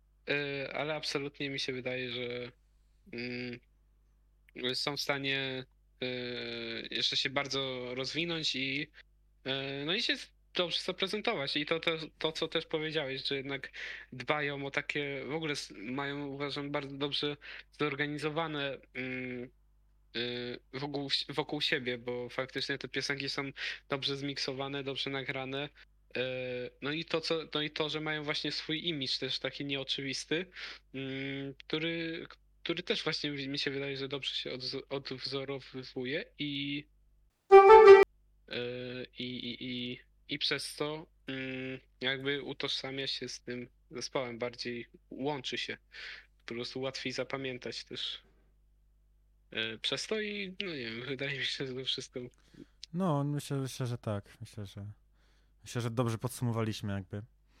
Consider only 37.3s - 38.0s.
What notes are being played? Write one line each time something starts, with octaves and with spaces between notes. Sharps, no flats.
G4
A4
G4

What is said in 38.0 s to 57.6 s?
Yy, i, i, i, i przez to jakby utożsamia się z tym zespołem, bardziej łączy się. Po prostu łatwiej zapamiętać też yy, przez to i no nie wiem, wydaje mi się, że to wszystko. No, myślę, myślę, że tak. Myślę, że myślę, że dobrze podsumowaliśmy jakby.